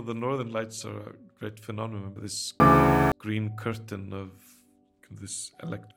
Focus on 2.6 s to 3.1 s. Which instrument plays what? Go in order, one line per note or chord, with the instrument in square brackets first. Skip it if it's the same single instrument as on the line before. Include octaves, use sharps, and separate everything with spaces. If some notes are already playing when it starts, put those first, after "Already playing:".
Already playing: [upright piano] D2 C#3 E3 D6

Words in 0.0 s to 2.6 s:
the northern lights are a great phenomenon. This